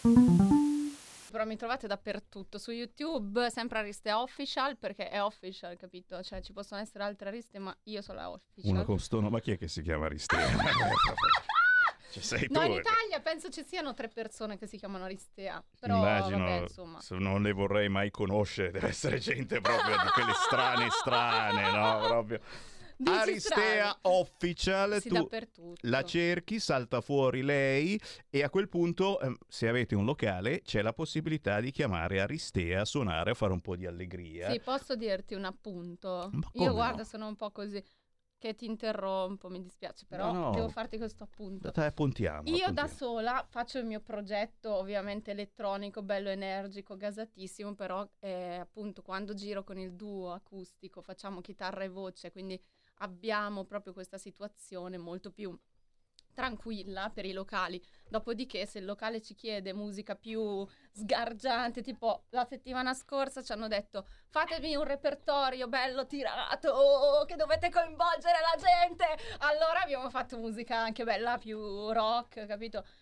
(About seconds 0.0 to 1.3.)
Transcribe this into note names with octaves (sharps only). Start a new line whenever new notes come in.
A#3
B3
F3
G3
D4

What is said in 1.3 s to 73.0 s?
però mi trovate dappertutto. Su YouTube, sempre Aristea Official, perché è official, capito? Cioè, ci possono essere altre Ariste, ma io sono la official. Uno con sto nome, ma chi è che si chiama tu. No, in. Italia penso ci siano tre persone che si chiamano Aristea. Però, Immagino, vabbè, insomma. se non le vorrei mai conoscere, deve essere gente proprio di quelle strane strane, no? Proprio. Aristea. Official, Sì, tu la cerchi, salta fuori lei e a quel punto, ehm, se avete un locale, c'è la possibilità di chiamare Aristea a suonare, a fare un po' di allegria. Sì, posso dirti un appunto? Io guarda, no? sono un po' così che ti interrompo, mi dispiace, però No, no. devo farti questo appunto. Dai, appuntiamo. Io da appuntiamo. sola faccio il mio progetto, ovviamente elettronico, bello energico, gasatissimo, però eh, appunto quando giro con il duo acustico facciamo chitarra e voce, quindi abbiamo proprio questa situazione molto più tranquilla per i locali. Dopodiché, se il locale ci chiede musica più sgargiante, tipo la settimana scorsa ci hanno detto fatemi un repertorio bello tirato che dovete coinvolgere la gente. Allora abbiamo fatto musica anche bella più rock, capito?